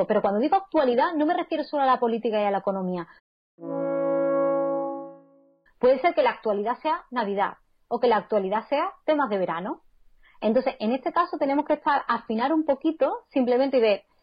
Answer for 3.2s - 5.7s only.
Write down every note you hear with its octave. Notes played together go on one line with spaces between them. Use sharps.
E3 C#4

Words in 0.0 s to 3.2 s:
Pero cuando digo actualidad, no me refiero solo a la política y a la economía.